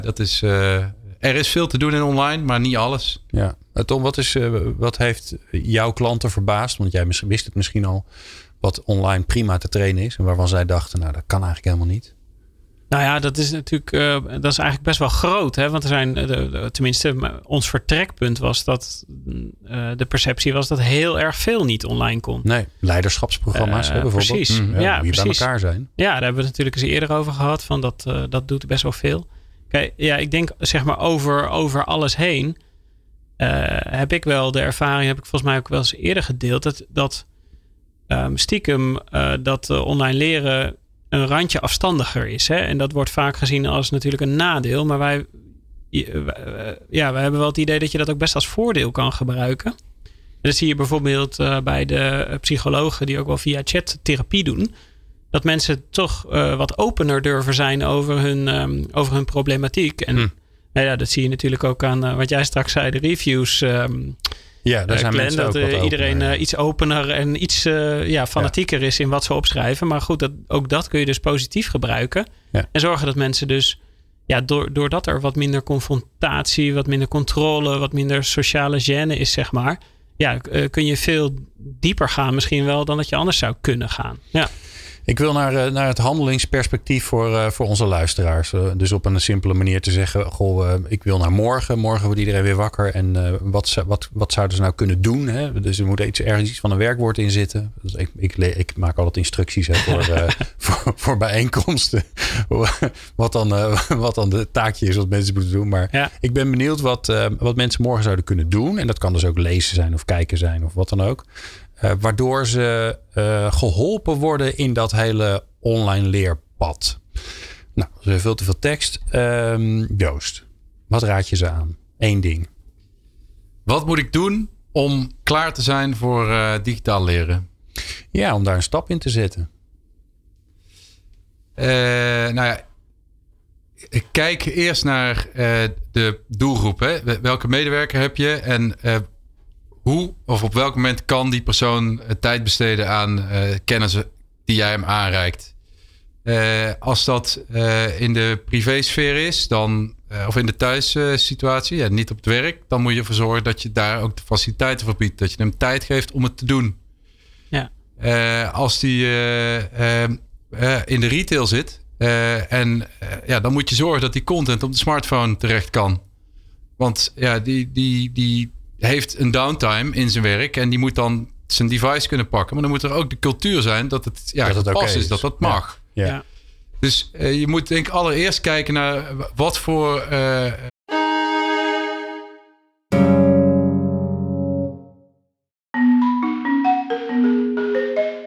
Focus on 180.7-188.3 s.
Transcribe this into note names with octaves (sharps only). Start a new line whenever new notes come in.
D#4 G#4
F#2 C#3 G3
B3
B5
D#4
C#4
F#5
A#4
B3
G#4
G#4
C5
D#5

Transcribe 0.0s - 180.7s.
dat is... eh, er is veel te doen in online, maar niet alles. Ja. Tom, wat, is, eh, wat heeft jouw klanten verbaasd? Want jij wist het misschien al wat online prima te trainen is. En waarvan zij dachten, nou dat kan eigenlijk helemaal niet. Nou ja, dat is natuurlijk eh, dat is eigenlijk best wel groot. Hè? Want er zijn, eh, tenminste, ons vertrekpunt was dat eh, de perceptie was dat heel erg veel niet online kon. Nee, leiderschapsprogramma's hè, bijvoorbeeld. precies. Mhm. Ja, bij elkaar zijn. Ja, daar hebben we het natuurlijk eens eerder over gehad. Van dat, dat doet best wel veel. Kijk, ja, ik denk zeg maar over, over alles heen. heb ik wel de ervaring, heb ik volgens mij ook wel eens eerder gedeeld. Dat, dat ehm, stiekem eh, dat eh, online leren een randje afstandiger is. Hè? En dat wordt vaak gezien als natuurlijk een nadeel. Maar wij, eh, ja, wij hebben wel het idee dat je dat ook best als voordeel kan gebruiken. En dat zie je bijvoorbeeld bij de psychologen die ook wel via chat therapie doen dat mensen toch wat opener durven zijn over hun, ehm, over hun problematiek. En Hm. nou ja, dat zie je natuurlijk ook aan wat jij straks zei, de reviews. ehm Ja, daar zijn mensen dat ook iedereen opener. eh, iets opener en iets eh, ja, fanatieker is in wat ze opschrijven. Maar goed, dat, ook dat kun je dus positief gebruiken. En zorgen dat mensen dus, ja, door, doordat er wat minder confrontatie, wat minder controle, wat minder sociale gêne is, zeg maar. Ja, eh, kun je veel dieper gaan misschien wel dan dat je anders zou kunnen gaan. Ja. Ik wil naar, eh, naar het handelingsperspectief voor, eh, voor onze luisteraars. Eh, dus op een simpele manier te zeggen: Goh, ik wil naar morgen. Morgen wordt iedereen weer wakker. En wat, wat, wat zouden ze nou kunnen doen? Hè? Dus er moet iets, ergens iets van een werkwoord in zitten. Dus ik, ik, ik maak altijd instructies hè, voor, voor, voor bijeenkomsten. wat, dan, wat dan de taakje is wat mensen moeten doen. Maar Ja. ik ben benieuwd wat, wat mensen morgen zouden kunnen doen. En dat kan dus ook lezen zijn of kijken zijn of wat dan ook. Eh, waardoor ze eh, geholpen worden in dat hele online leerpad. Nou, dat is veel te veel tekst. Ehm, Joost, wat raad je ze aan? Eén ding. Wat moet ik doen om klaar te zijn voor eh, digitaal leren? Ja, om daar een stap in te zetten. Eh, nou ja, ik kijk eerst naar de doelgroep. Hè. Welke medewerker heb je en hoe of op welk moment kan die persoon eh, tijd besteden aan eh, kennis die jij hem aanreikt? Eh, als dat in de privésfeer is, dan, of in de thuissituatie, ja, niet op het werk, dan moet je ervoor zorgen dat je daar ook de faciliteiten voor biedt. Dat je hem tijd geeft om het te doen. Ja. Als die in de retail zit. en ja, dan moet je zorgen dat die content op de smartphone terecht kan. Want ja, die, die, die heeft een downtime in zijn werk. En die moet dan zijn device kunnen pakken. Maar dan moet er ook de cultuur zijn dat het ja, Dat het oké is, is. dat dat mag. Ja. Ja. Dus eh, je moet denk ik allereerst kijken naar wat voor eh, eh,